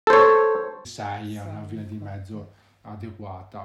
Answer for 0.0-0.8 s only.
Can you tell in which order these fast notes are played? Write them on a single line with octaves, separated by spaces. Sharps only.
A4 C5 C#5